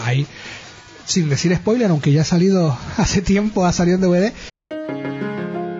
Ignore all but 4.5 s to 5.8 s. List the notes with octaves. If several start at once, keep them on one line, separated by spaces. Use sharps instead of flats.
D#4
C#3
C#3
G#3
F3
F4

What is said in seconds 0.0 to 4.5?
Ahí, sin decir spoiler, aunque ya ha salido hace tiempo, ha salido en DVD,